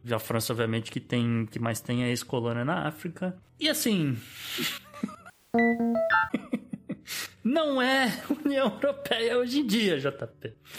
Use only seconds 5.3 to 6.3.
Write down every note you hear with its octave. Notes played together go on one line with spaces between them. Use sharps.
A#3 B6
A#3
E5
A5 E6 F6 G6 A6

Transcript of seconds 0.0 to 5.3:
Já a França, obviamente, que tem que mais tem é a ex-colônia na África. E assim.